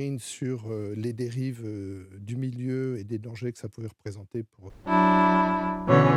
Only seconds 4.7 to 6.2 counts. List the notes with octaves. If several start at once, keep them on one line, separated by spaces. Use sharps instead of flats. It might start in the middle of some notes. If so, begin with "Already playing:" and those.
F#3 D4 E4
B2 D3 E3 C#4 C#5